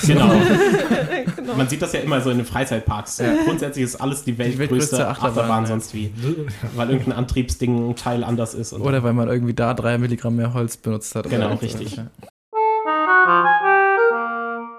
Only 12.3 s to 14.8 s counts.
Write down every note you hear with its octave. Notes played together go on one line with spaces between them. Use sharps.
A4
D#4
F#4
F3
G#5
G4
A#4
A#3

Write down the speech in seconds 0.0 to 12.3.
Genau. genau. Man sieht das ja immer so in den Freizeitparks. Grundsätzlich ist alles die weltgrößte, weltgrößte Achterbahn, Achterbahn, ja. sonst wie. Weil irgendein Antriebsding ein Teil anders ist. Und Oder weil man irgendwie da drei Milligramm mehr Holz benutzt hat. Genau, richtig.